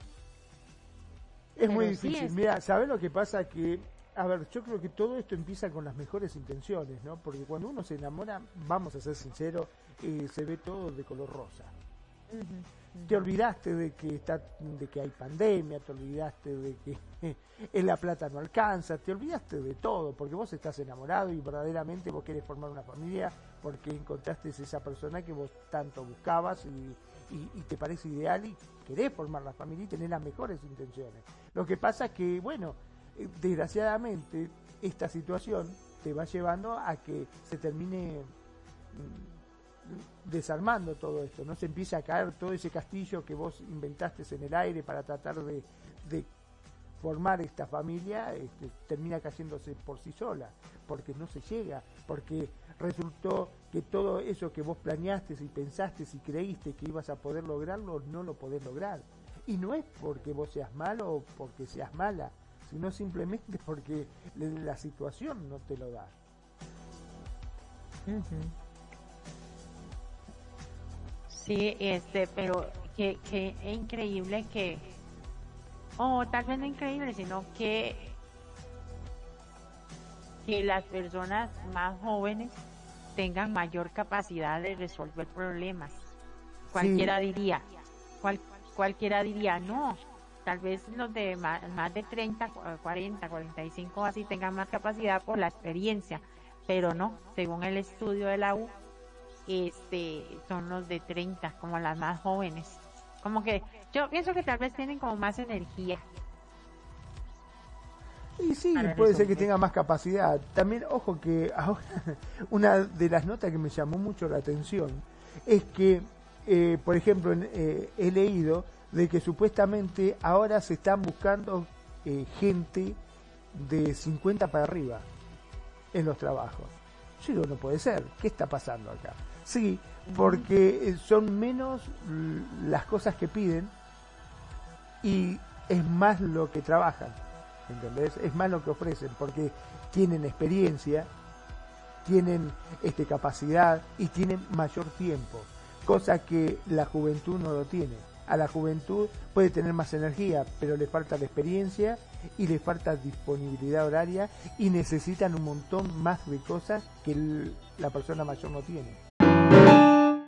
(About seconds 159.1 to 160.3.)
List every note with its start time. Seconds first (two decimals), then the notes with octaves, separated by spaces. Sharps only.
159.20 F#2 E3
159.51 C3 D#3 E3 F#3 G3 A3
159.67 D4 G#5 A5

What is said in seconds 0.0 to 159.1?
Es muy difícil. Mira, ¿sabes lo que pasa? Que, a ver, yo creo que todo esto empieza con las mejores intenciones, ¿no? Porque cuando uno se enamora, vamos a ser sinceros, eh, se ve todo de color rosa. Te olvidaste de que está, de que hay pandemia, te olvidaste de que en la plata no alcanza, te olvidaste de todo, porque vos estás enamorado y verdaderamente vos querés formar una familia porque encontraste esa persona que vos tanto buscabas y, y, te parece ideal y querés formar la familia y tener las mejores intenciones. Lo que pasa es que, bueno, eh, desgraciadamente esta situación te va llevando a que se termine mm, desarmando todo esto, no se empieza a caer todo ese castillo que vos inventaste en el aire para tratar de, formar esta familia este, termina cayéndose por sí sola, porque no se llega, porque resultó que todo eso que vos planeaste y pensaste y creíste que ibas a poder lograrlo, no lo podés lograr. Y no es porque vos seas malo o porque seas mala, sino simplemente porque la situación no te lo da. Sí, este, pero que, que increíble que o tal vez no increíble, sino que, que las personas más jóvenes tengan mayor capacidad de resolver problemas. Cualquiera diría, cual, cualquiera diría, no, tal vez los de más, de 30, 40, 45 así tengan más capacidad por la experiencia, pero no, según el estudio de la U, este, son los de 30 como las más jóvenes. Como que yo pienso que tal vez tienen como más energía. Y sí, puede ser que tenga más capacidad. También, ojo que ahora, una de las notas que me llamó mucho la atención es que, eh, por ejemplo, eh, he leído de que supuestamente ahora se están buscando eh, gente de 50 para arriba en los trabajos. Yo digo, no puede ser. ¿Qué está pasando acá? Sí, porque eh, son menos las cosas que piden y es más lo que trabajan, ¿entendés? Es más lo que ofrecen, porque tienen experiencia, tienen este, capacidad y tienen mayor tiempo, cosa que la juventud no lo tiene. A la juventud puede tener más energía, pero le falta la experiencia y le falta disponibilidad horaria y necesitan un montón más de cosas que la persona mayor no tiene